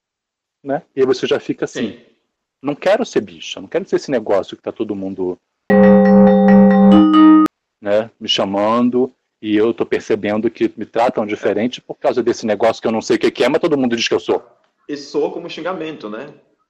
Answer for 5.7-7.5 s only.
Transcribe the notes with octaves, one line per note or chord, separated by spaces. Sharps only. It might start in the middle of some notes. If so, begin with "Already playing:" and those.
Already playing: G3 G#4 C5
G3
G3
G3
G3
G3
D#4
D#4